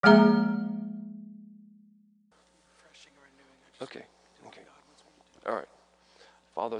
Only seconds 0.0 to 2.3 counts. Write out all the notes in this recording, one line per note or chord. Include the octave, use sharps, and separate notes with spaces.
F3 G#3 A#3 G#4 E5 A#5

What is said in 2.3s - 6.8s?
Refreshing or renewing. Okay. Okay. God wants me to do. All right. Father,